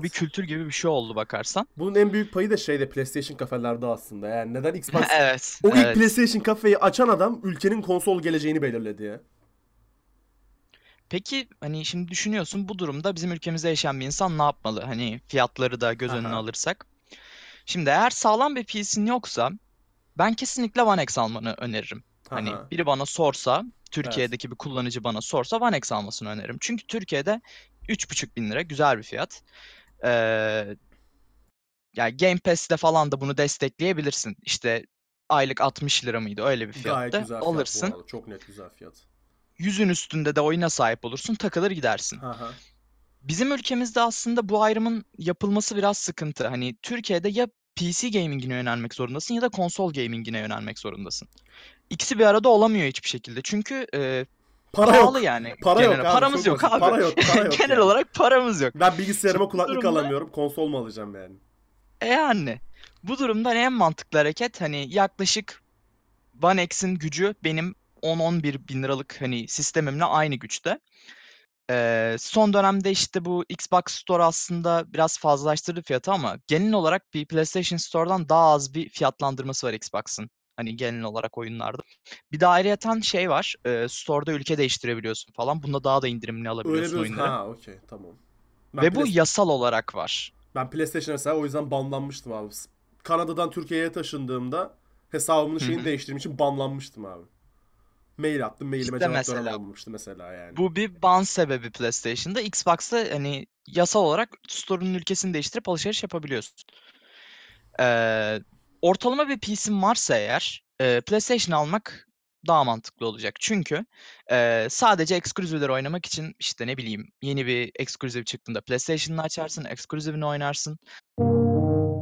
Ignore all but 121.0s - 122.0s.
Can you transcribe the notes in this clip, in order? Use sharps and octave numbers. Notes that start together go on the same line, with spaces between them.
G2 C3 A#3
D#3